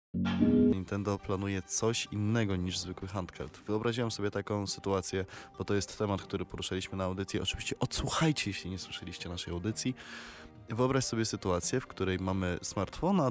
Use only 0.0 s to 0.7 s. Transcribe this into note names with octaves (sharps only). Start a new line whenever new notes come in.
F#1
E2 B2 G#3 D#4